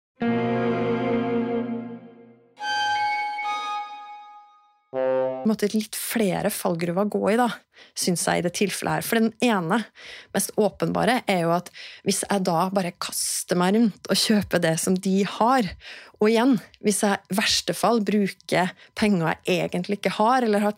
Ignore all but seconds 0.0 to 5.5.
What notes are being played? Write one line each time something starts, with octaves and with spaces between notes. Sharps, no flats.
B2 F3 A#3 C4
G#5 G6
C#7
G#5 D#6
C3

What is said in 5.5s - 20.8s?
en måte litt flere fallgruver å gå i, da, syns jeg, i det tilfellet her. For den ene, mest åpenbare, er jo at hvis jeg da bare kaster meg rundt og kjøper det som de har, og igjen, hvis jeg i verste fall bruker penger jeg egentlig ikke har, eller har